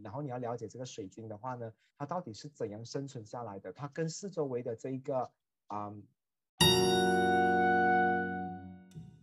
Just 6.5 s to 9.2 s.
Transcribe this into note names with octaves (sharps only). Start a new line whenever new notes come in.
F#2 A#2 F#4 F#5 A5 A#5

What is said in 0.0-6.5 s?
然后你要了解这个水晶的话呢，它到底是怎样生存下来的？它跟四周围的这一个啊